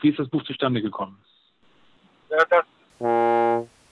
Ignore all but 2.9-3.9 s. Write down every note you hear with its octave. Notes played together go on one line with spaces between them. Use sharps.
A#2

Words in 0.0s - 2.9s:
Wie ist das Buch zustande gekommen? Das,